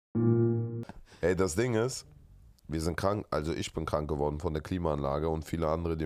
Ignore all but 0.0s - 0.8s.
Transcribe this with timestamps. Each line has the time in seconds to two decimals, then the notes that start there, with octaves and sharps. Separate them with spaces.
0.15 A#2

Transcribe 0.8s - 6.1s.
ey, das Ding ist, wir sind krank, also ich bin krank geworden von der Klimaanlage und viele andere, die